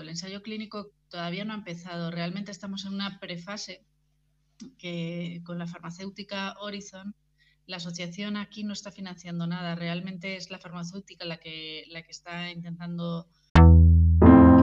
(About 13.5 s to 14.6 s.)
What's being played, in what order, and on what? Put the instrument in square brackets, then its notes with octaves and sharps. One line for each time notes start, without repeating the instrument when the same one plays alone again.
[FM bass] E2
[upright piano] F2 A2 C4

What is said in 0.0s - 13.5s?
El ensayo clínico todavía no ha empezado. Realmente estamos en una prefase que con la farmacéutica Horizon, la asociación aquí no está financiando nada. Realmente es la farmacéutica la que, la que está intentando